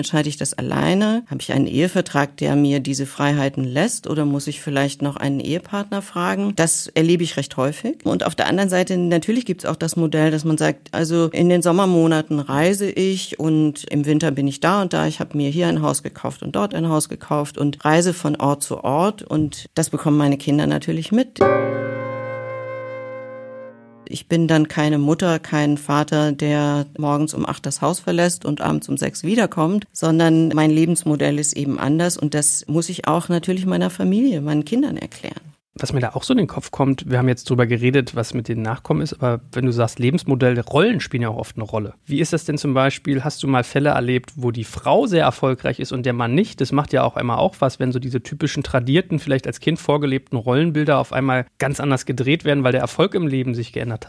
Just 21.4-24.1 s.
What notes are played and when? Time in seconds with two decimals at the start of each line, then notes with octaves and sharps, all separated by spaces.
21.41 A#2 C#3 G4 C5 C#5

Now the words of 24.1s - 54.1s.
Ich bin dann keine Mutter, kein Vater, der morgens um acht das Haus verlässt und abends um sechs wiederkommt, sondern mein Lebensmodell ist eben anders und das muss ich auch natürlich meiner Familie, meinen Kindern erklären. Was mir da auch so in den Kopf kommt, wir haben jetzt drüber geredet, was mit den Nachkommen ist, aber wenn du sagst Lebensmodell, Rollen spielen ja auch oft eine Rolle. Wie ist das denn zum Beispiel, hast du mal Fälle erlebt, wo die Frau sehr erfolgreich ist und der Mann nicht? Das macht ja auch einmal auch was, wenn so diese typischen tradierten, vielleicht als Kind vorgelebten Rollenbilder auf einmal ganz anders gedreht werden, weil der Erfolg im Leben sich geändert